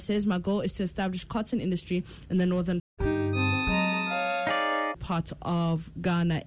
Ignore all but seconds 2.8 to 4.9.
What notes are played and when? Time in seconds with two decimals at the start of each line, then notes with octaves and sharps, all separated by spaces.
3.00 G2 D3 D#4 G4
3.35 C4 A5 D#6
3.67 F#3 G#3 A#5
4.08 C#5 F5
4.47 D#4 G#4 D5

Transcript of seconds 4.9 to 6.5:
part of Ghana.